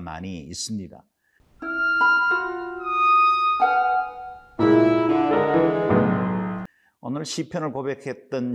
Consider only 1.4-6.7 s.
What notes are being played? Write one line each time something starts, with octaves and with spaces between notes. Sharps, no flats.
E4 F6
B5
F4 F#4
D#6
B4 F#5 G#5 F6
A#2 G#3 E4
D3
D3 G#3 A4 A#4 F#5
E3
B1 A2 B3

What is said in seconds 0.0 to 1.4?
많이 있습니다.